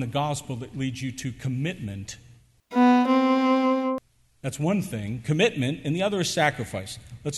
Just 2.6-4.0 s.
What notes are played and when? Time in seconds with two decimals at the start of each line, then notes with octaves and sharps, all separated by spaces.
2.73 B3
3.08 C4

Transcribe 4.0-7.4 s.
That's one thing, commitment, and the other is sacrifice. Let's